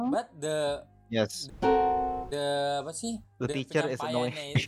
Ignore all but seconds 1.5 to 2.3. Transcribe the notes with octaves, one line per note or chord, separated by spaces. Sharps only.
C4 F#4 A4 A#4